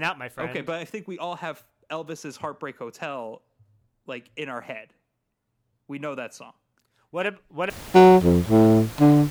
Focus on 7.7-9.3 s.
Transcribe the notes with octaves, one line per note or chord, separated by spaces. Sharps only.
F#3
F2
A2
D3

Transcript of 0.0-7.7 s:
out, my friend. okay, but I think we all have Elvis's "Heartbreak Hotel" like in our head. We know that song. what ab- what